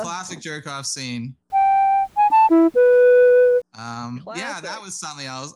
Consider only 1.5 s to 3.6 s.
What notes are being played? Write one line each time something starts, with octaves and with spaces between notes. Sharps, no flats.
G5
G#5
A5
E4
B4